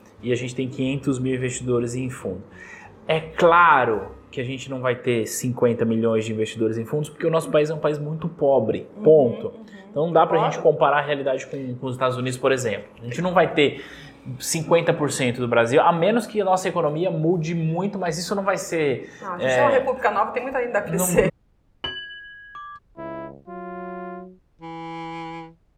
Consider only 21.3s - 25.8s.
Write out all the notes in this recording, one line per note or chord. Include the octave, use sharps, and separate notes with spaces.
G#6 F#7
D6
C#2 E4
F#3 F4
E3